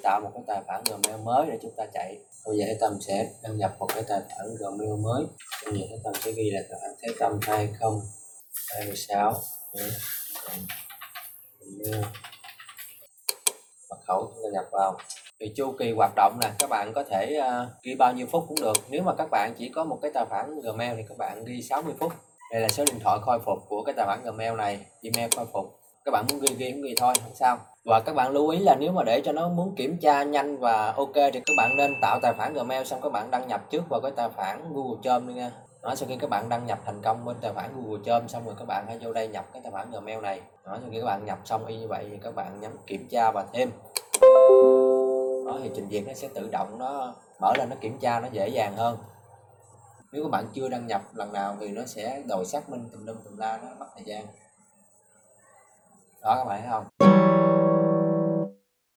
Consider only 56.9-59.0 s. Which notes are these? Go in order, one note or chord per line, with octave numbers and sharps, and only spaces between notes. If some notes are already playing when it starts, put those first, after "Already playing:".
E3 F#3 G3 C#5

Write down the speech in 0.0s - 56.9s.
tạo một cái tài khoản gmail mới để chúng ta chạy. Bây giờ Thế Tâm sẽ đăng nhập một cái tài khoản Gmail mới. Bây giờ Thế Tâm sẽ ghi là tài khoản Thế Tâm 2026 Gmail mật khẩu chúng ta nhập vào. Thì chu kỳ hoạt động nè các bạn có thể uh, ghi bao nhiêu phút cũng được. Nếu mà các bạn chỉ có một cái tài khoản Gmail thì các bạn ghi 60 phút. Đây là số điện thoại khôi phục của cái tài khoản Gmail này Gmail khôi phục. Các bạn muốn ghi ghi cũng ghi thôi không sao. Và các bạn lưu ý là nếu mà để cho nó muốn kiểm tra nhanh và ok thì các bạn nên tạo tài khoản Gmail xong các bạn đăng nhập trước vào cái tài khoản Google Chrome đi nha đó sau khi các bạn đăng nhập thành công bên tài khoản Google Chrome, xong rồi các bạn hãy vô đây nhập cái tài khoản Gmail này. Đó sau khi các bạn nhập xong y như vậy thì các bạn nhấn kiểm tra và thêm. Đó, thì trình duyệt nó sẽ tự động nó mở lên, nó kiểm tra nó dễ dàng hơn. Nếu các bạn chưa đăng nhập lần nào thì nó sẽ đòi xác minh tùm lum tùm la, nó mất thời gian. Đó, các bạn thấy không?